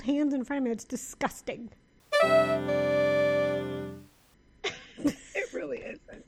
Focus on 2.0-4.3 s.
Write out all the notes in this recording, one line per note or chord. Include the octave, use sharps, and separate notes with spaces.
D5
F2 C3 G3 D4 E5
D5